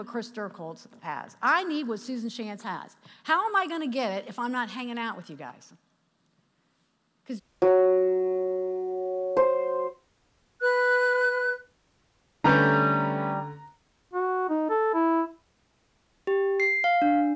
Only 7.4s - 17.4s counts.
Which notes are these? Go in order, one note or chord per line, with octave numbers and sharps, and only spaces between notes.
F#3
C5
B4 F#6
D3 G3 A3 C#4 B4 A#5
F#4
D#4
A4
E4
G4
C7
F5
D4